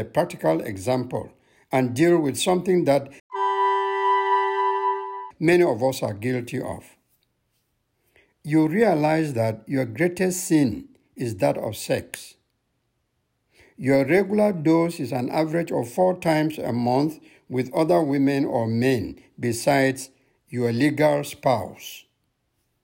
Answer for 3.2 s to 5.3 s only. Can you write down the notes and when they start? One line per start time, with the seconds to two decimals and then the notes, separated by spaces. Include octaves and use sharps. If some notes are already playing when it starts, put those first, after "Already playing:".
3.33 G4 A5 B5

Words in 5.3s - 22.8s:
many of us are guilty of. You realize that your greatest sin is that of sex. Your regular dose is an average of four times a month with other women or men besides your legal spouse.